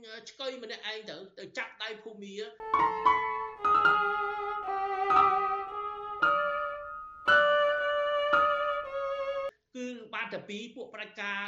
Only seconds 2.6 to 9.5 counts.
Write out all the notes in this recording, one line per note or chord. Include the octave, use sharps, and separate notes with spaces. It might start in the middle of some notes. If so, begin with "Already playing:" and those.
Already playing: A4
C#6
A#5 C6
B5 C#6
G#4
D#6
E6
D#6 F6
G4
D#6
D6 E6
G#4
D5 D#6 F6
D5 E6 F#6
D5
D#6 F6
C#5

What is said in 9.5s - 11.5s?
គឺបានតែពីពួកប្រជា